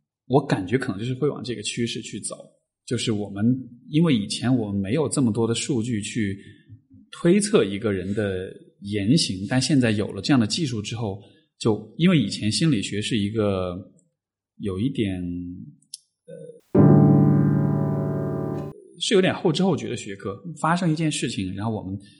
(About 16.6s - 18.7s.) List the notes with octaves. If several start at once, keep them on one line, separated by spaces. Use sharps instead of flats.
F#2 A2 D3 G3